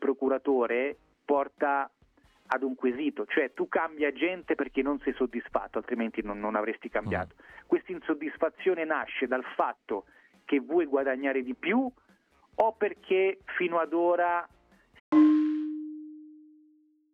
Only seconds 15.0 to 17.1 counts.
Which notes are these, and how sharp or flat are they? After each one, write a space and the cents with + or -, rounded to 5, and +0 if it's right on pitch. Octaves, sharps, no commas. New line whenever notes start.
D#4 -30